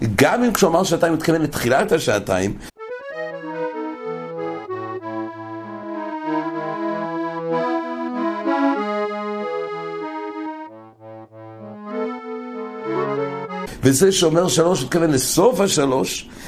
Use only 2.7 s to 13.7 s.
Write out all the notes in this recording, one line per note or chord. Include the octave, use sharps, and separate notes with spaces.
A4
B4
C#5
E3 D#5
C#5
D#4
B4
B3 A4
E3
A2 G#4
A2 F#4
A2 E4
A2
G#3
D#4
D#3 E4
G#3
E3
E3
B3 E4
B3
G#3 E4
C#4 E4
G#3 G#4
G#3
E3
E3
D#4
D#4
A2
A2
A2
G#3
G#4
B3 A4
B3
G#3
C#3 E4
F#4
G#4
F#3 A4
F#3 G#4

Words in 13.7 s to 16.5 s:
וזה שאומר שלוש מתכוון לסוף השלוש,